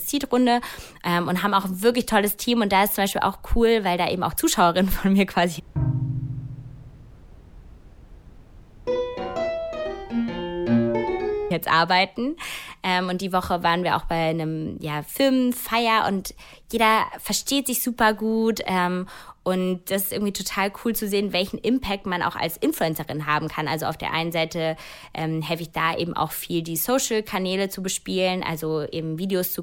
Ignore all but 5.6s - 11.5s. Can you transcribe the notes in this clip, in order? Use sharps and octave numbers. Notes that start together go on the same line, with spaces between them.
A#1 C3 D#3
B4
F#2
E5
D#5
G4
A#3
F3
A#2
A4
F#4
G#4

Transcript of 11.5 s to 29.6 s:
jetzt arbeiten. Ähm, und die Woche waren wir auch bei einem ja, Firmenfeier und jeder versteht sich super gut ähm, und das ist irgendwie total cool zu sehen, welchen Impact man auch als Influencerin haben kann. Also auf der einen Seite ähm, helfe ich da eben auch viel, die Social-Kanäle zu bespielen, also eben Videos zu